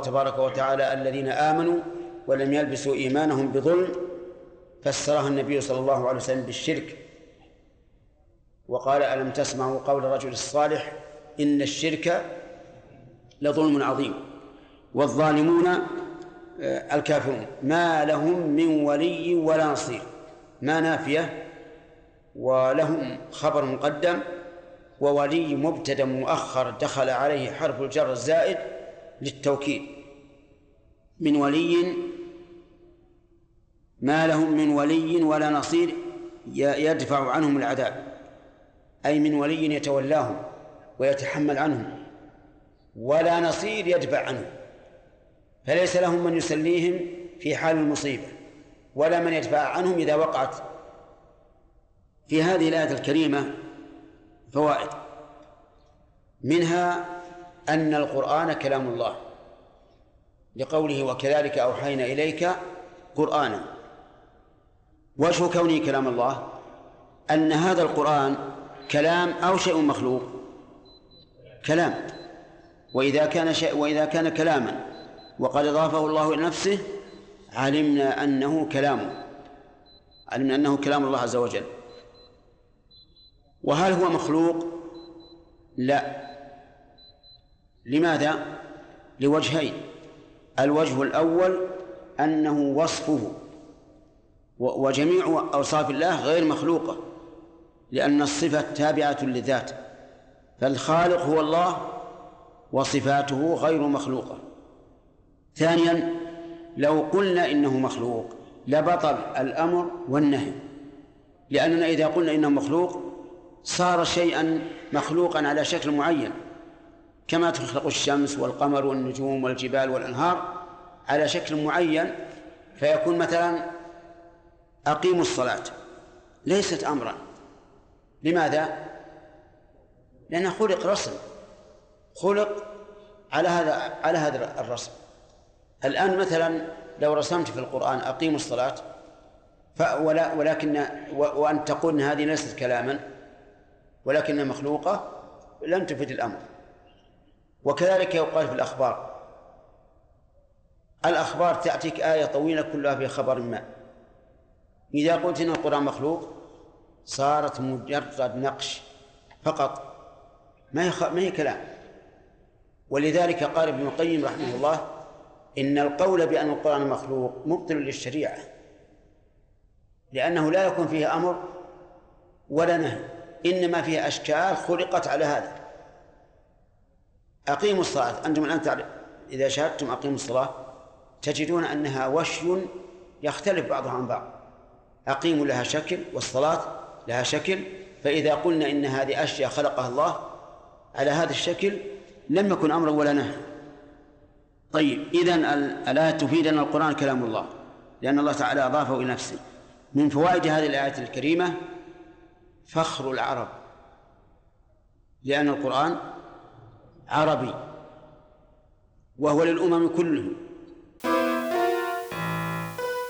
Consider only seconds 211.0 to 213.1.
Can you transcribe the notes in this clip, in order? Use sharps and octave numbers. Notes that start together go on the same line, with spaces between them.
B3 E4 C5 D6
E5
F4 F#4 A#4
A1
B4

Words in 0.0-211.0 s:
تبارك وتعالى الذين آمنوا ولم يلبسوا إيمانهم بظلم فسرها النبي صلى الله عليه وسلم بالشرك. وقال ألم تسمعوا قول الرجل الصالح إن الشرك لظلم عظيم والظالمون آه، الكافرون. ما لهم من ولي ولا نصير. ما نافية ولهم خبر مقدم وولي مبتدأ مؤخر دخل عليه حرف الجر الزائد للتوكيد. من ولي ما لهم من ولي ولا نصير يدفع عنهم العذاب. أي من ولي يتولاهم ويتحمل عنهم ولا نصير يدفع عنهم فليس لهم من يسليهم في حال المصيبة ولا من يدفع عنهم إذا وقعت في هذه الآية الكريمة فوائد. منها أن القرآن كلام الله لقوله وكذلك أوحينا إليك قرآنا. وجه كونه كلام الله أن هذا القرآن كلام أو شيء مخلوق. كلام. وإذا كان شيء وإذا كان كلاما. وقد أضافه الله إلى نفسه علمنا أنه كلامه علمنا أنه كلام الله عز وجل. وهل هو مخلوق؟ لا. لماذا؟ لوجهين. الوجه الأول أنه وصفه. وجميع أوصاف الله غير مخلوقة. لأن الصفة تابعة للذات فالخالق هو الله وصفاته غير مخلوقة. ثانيا لو قلنا إنه مخلوق لبطل الأمر والنهي لأننا إذا قلنا إنه مخلوق صار شيئا مخلوقا على شكل معين كما تخلق الشمس والقمر والنجوم والجبال والأنهار على شكل معين فيكون مثلا أقيموا الصلاة ليست أمرا. لماذا؟ لأنه خلق رسم خلق على هذا على هذا الرسم الآن مثلا لو رسمت في القرآن أقيموا الصلاة ولا ولكن وأن تقول إن هذه ليست كلاما ولكنها مخلوقة لم تفد الأمر. وكذلك يقال في الأخبار. الأخبار تأتيك آية طويلة كلها في خبر ما. إذا قلت إن القرآن مخلوق صارت مجرد نقش فقط. ما هي ما هي كلام. ولذلك قال ابن القيم رحمه الله إن القول بأن القرآن مخلوق مبطل للشريعة لأنه لا يكون فيه أمر ولا نهي إنما فيه أشكال خلقت على هذا. أقيموا الصلاة. أنتم الآن إذا شاهدتم أقيموا الصلاة تجدون أنها وشي يختلف بعضها عن بعض. أقيموا لها شكل والصلاة لها شكل فإذا قلنا إن هذه أشياء خلقها الله على هذا الشكل لم يكن أمرا ولا نهي طيب إذا الآية تفيد أن القرآن كلام الله لأن الله تعالى أضافه إلى نفسه. من فوائد هذه الآية الكريمة فخر العرب لأن القرآن عربي وهو للأمم كلهم